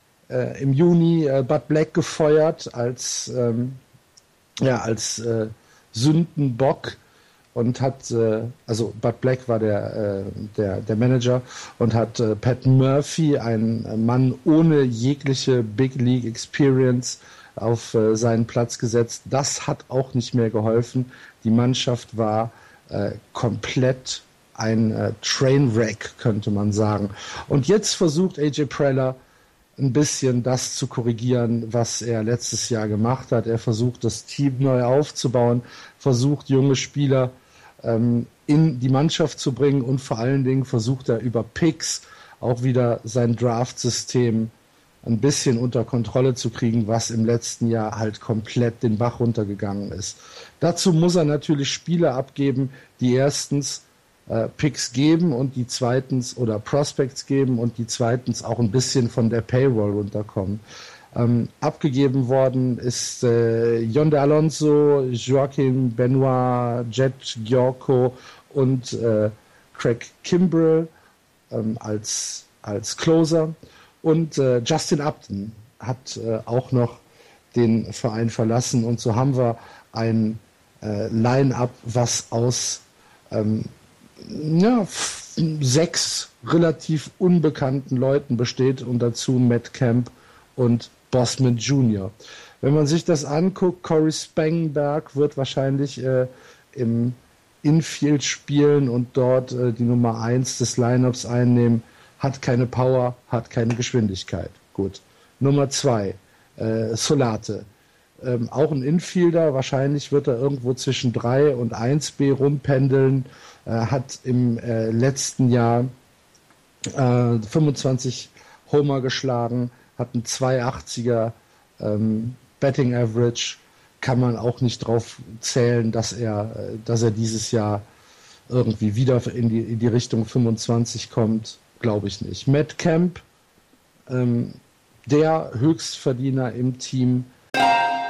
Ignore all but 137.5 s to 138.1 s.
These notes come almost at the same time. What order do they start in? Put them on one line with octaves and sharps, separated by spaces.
C5 G5 F5 A#5